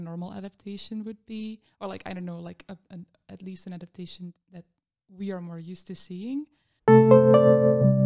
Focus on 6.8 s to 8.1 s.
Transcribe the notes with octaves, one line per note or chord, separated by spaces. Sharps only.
C3 A3 A4
C5
D5
C3 G3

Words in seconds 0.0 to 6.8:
a normal adaptation would be, or like I don't know, like a, an, at least an adaptation that we are more used to seeing,